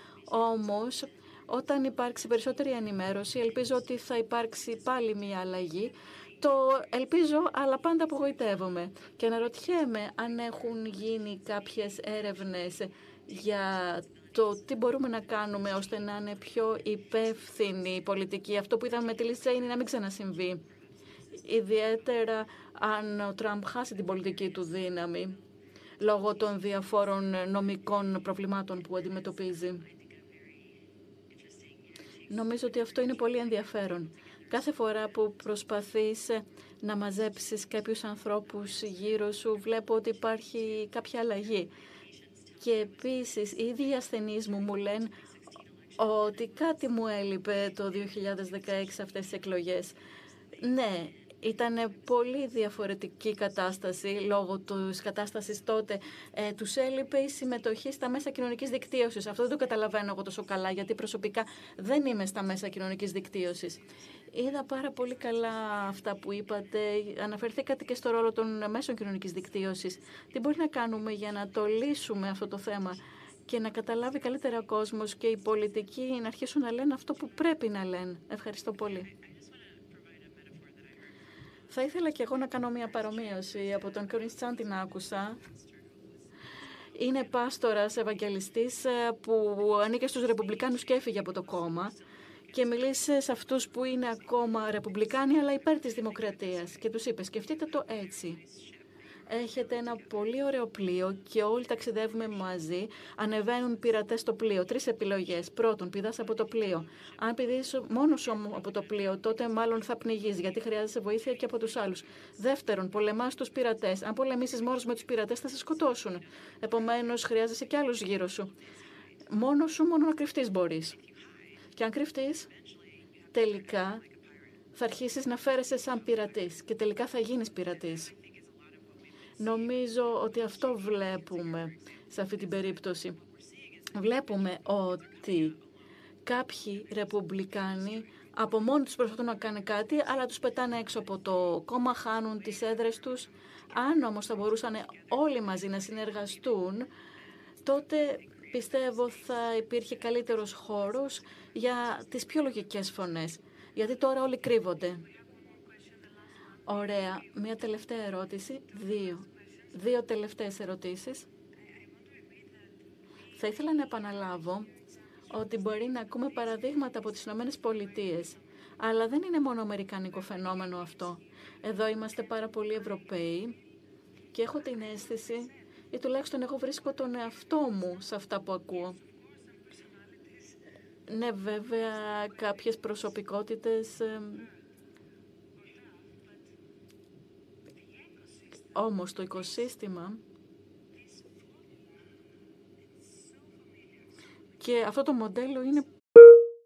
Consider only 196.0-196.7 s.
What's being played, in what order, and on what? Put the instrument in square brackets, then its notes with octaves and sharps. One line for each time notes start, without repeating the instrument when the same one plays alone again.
[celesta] A#4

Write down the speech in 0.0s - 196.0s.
Όμως, όταν υπάρξει περισσότερη ενημέρωση, ελπίζω ότι θα υπάρξει πάλι μια αλλαγή το ελπίζω, αλλά πάντα απογοητεύομαι. Και αναρωτιέμαι αν έχουν γίνει κάποιες έρευνες για το τι μπορούμε να κάνουμε ώστε να είναι πιο υπεύθυνη η πολιτική. Αυτό που είδαμε με τη Λίσσα είναι να μην ξανασυμβεί. Ιδιαίτερα αν ο Τραμπ χάσει την πολιτική του δύναμη λόγω των διαφόρων νομικών προβλημάτων που αντιμετωπίζει. Νομίζω ότι αυτό είναι πολύ ενδιαφέρον. Κάθε φορά που προσπαθείς να μαζέψεις κάποιους ανθρώπους γύρω σου, βλέπω ότι υπάρχει κάποια αλλαγή. Και επίσης, οι ίδιοι ασθενείς μου μου λένε ότι κάτι μου έλειπε το 2016 αυτές τις εκλογές. Ναι, ήταν πολύ διαφορετική κατάσταση λόγω της κατάστασης τότε. Ε, τους έλειπε η συμμετοχή στα μέσα κοινωνικής δικτύωσης. Αυτό δεν το καταλαβαίνω εγώ τόσο καλά, γιατί προσωπικά δεν είμαι στα μέσα κοινωνικής δικτύωσης. Είδα πάρα πολύ καλά αυτά που είπατε. Αναφερθήκατε και στο ρόλο των μέσων κοινωνικής δικτύωσης. Τι μπορεί να κάνουμε για να το λύσουμε αυτό το θέμα και να καταλάβει καλύτερα ο κόσμος και οι πολιτικοί να αρχίσουν να λένε αυτό που πρέπει να λένε. Ευχαριστώ πολύ. Θα ήθελα και εγώ να κάνω μια παρομοίωση. Από τον Κορινστσάν την άκουσα. Είναι πάστορας, ευαγγελιστής που ανήκε στους Ρεπουμπλικάνους και έφυγε από το κόμμα και μιλήσε σε αυτούς που είναι ακόμα Ρεπουμπλικάνοι αλλά υπέρ της δημοκρατίας και τους είπε σκεφτείτε το έτσι έχετε ένα πολύ ωραίο πλοίο και όλοι ταξιδεύουμε μαζί. Ανεβαίνουν πειρατές στο πλοίο. Τρεις επιλογές. Πρώτον, πηδάς από το πλοίο. Αν πηδήσει μόνος σου από το πλοίο, τότε μάλλον θα πνιγείς γιατί χρειάζεσαι βοήθεια και από τους άλλους. Δεύτερον, πολεμάς τους πειρατές. Αν πολεμήσεις μόνος με τους πειρατές, θα σε σκοτώσουν. Επομένως, χρειάζεσαι και άλλους γύρω σου. Μόνος σου, μόνο να κρυφτείς μπορείς. Και αν κρυφτείς, τελικά θα αρχίσεις να φέρεσαι σαν πειρατής και τελικά θα γίνεις πειρατής. Νομίζω ότι αυτό βλέπουμε σε αυτή την περίπτωση. Βλέπουμε ότι κάποιοι ρεπουμπλικάνοι από μόνοι τους προσπαθούν να κάνουν κάτι, αλλά τους πετάνε έξω από το κόμμα, χάνουν τις έδρες τους. Αν όμως θα μπορούσαν όλοι μαζί να συνεργαστούν, τότε πιστεύω θα υπήρχε καλύτερος χώρος για τις πιο λογικές φωνές. Γιατί τώρα όλοι κρύβονται. Ωραία. Μία τελευταία ερώτηση. Δύο. Δύο τελευταίες ερωτήσεις. Θα ήθελα να επαναλάβω ότι μπορεί να ακούμε παραδείγματα από τις Ηνωμένες Πολιτείες. Αλλά δεν είναι μόνο αμερικανικό φαινόμενο αυτό. Εδώ είμαστε πάρα πολλοί Ευρωπαίοι και έχω την αίσθηση, ή τουλάχιστον εγώ βρίσκω τον εαυτό μου σε αυτά που ακούω. Ναι, βέβαια, κάποιες προσωπικότητες Όμως το οικοσύστημα και αυτό το μοντέλο είναι